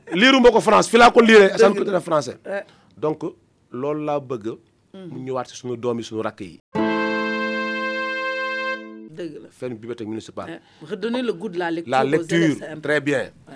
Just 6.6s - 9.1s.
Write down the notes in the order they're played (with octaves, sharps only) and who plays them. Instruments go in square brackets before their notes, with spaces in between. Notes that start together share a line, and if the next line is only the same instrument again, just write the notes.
[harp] A3 E4 [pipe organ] C5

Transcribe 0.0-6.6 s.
liiru ma ko France fi laa ko liiree français. Ouais. donc loolu laa bëgg. mu ñëwaat si suñu doom yi suñu rakk yi.